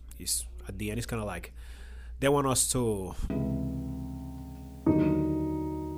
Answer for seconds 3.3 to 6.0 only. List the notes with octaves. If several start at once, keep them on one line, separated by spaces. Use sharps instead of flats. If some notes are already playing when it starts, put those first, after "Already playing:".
Already playing: C#2 C3 E3 G#3 E4
D#2 D3 F#3 D#4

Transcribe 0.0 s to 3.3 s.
it's at the end, it's kind of like they want us to